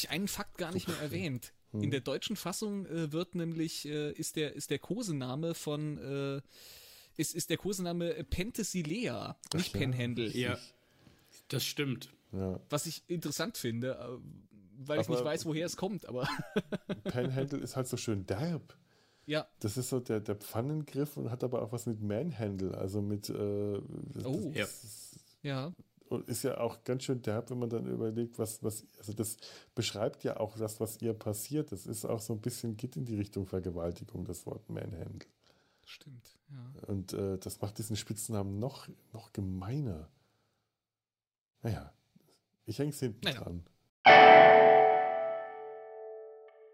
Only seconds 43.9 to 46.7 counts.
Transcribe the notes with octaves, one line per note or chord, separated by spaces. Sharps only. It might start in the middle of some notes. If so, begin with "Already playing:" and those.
A4 D5 E5 F#5 G5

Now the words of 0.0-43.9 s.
ich einen Fakt gar nicht mehr erwähnt. In der deutschen Fassung äh, wird nämlich, äh, ist der, ist der Kosename von, äh, ist, ist der Kosename Penthesilea, nicht Penhandle. Ja, das stimmt. Ja. Was ich interessant finde, äh, weil aber ich nicht weiß, woher es kommt, aber. Penhandle ist halt so schön derb. Ja. Das ist so der, der Pfannengriff und hat aber auch was mit Manhandle, also mit. Äh, oh, ja. ja. Und ist ja auch ganz schön derb, wenn man dann überlegt, was, was, also das beschreibt ja auch das, was ihr passiert. Das ist auch so ein bisschen, geht in die Richtung Vergewaltigung, das Wort Manhandle. Stimmt, ja. Und äh, das macht diesen Spitznamen noch, noch gemeiner. Naja, ich hänge es hinten naja. dran.